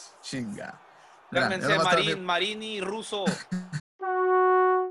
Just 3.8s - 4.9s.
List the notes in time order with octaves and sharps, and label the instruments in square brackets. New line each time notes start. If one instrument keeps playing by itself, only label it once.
[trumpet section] F#4